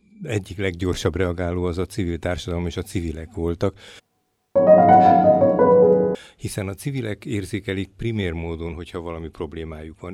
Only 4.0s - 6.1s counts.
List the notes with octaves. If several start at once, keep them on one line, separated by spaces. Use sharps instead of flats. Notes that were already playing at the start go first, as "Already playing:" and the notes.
C#5
D#5
F5
F#5
F5
D#5
C#5
B4
G#4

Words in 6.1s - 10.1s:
hiszen a civilek érzékelik primér módon, hogyha valami problémájuk van.